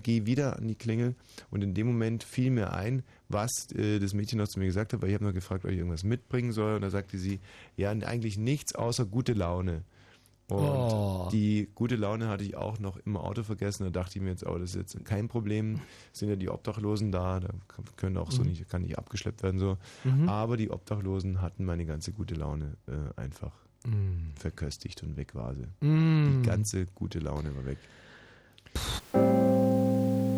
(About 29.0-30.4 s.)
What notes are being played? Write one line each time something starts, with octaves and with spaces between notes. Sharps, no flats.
A2 G3 C4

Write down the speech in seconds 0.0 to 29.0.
gehe wieder an die Klingel und in dem Moment fiel mir ein, was äh, das Mädchen noch zu mir gesagt hat, weil ich habe noch gefragt, ob ich irgendwas mitbringen soll und da sagte sie, ja eigentlich nichts außer gute Laune. Und Oh. die gute Laune hatte ich auch noch im Auto vergessen. Da dachte ich mir jetzt, oh, das ist jetzt kein Problem. Sind ja die Obdachlosen da, da können auch so Mhm. nicht, kann nicht abgeschleppt werden so. Mhm. Aber die Obdachlosen hatten meine ganze gute Laune äh, einfach Mm. verköstigt und weg war sie. Mm. Die ganze gute Laune war weg.